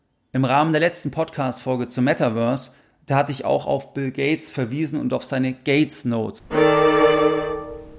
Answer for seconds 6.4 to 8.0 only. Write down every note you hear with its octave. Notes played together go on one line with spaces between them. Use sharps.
D#3 A4 D5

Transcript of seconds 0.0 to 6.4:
im Rahmen der letzten Podcast-Folge zum Metaverse, da hatte ich auch auf Bill Gates verwiesen und auf seine Gates Notes.